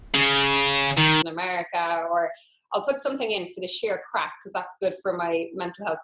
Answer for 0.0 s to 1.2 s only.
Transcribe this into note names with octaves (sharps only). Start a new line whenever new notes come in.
C#3
D#3